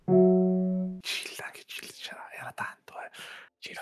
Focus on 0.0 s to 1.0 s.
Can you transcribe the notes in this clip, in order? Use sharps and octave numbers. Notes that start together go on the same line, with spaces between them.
F#3 E5